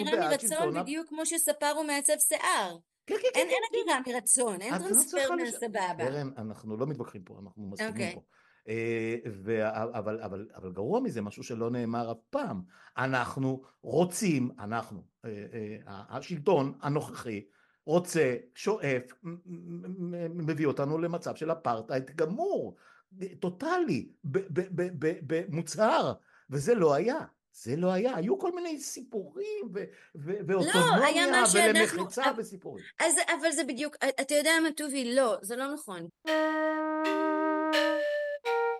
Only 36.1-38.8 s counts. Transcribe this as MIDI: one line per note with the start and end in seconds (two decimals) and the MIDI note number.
36.27 37.98 63
36.27 36.78 75
37.05 37.61 67
37.73 38.35 74
38.46 38.74 70
38.46 38.75 79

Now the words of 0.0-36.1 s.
בעד שלטון. בדיוק כמו שספר הוא מעצב שיער. כן, כן, כן. אין הגירה מרצון, אין לא טרנספר מהסבבה. קרן, אנחנו לא מתווכחים פה, אנחנו מסכימים אוקיי. פה. אה, אבל, גרוע מזה, משהו שלא נאמר אף פעם. אנחנו רוצים, אנחנו, אה, השלטון הנוכחי, רוצה, שואף, מביא אותנו למצב של אפרטהייד גמור, טוטאלי, במוצהר, וזה לא היה. זה לא היה, היו כל מיני סיפורים ואוטונומיה לא, ולמחיצה אבל, וסיפורים. אז, אבל זה בדיוק, אתה יודע מה טובי? לא, זה לא נכון.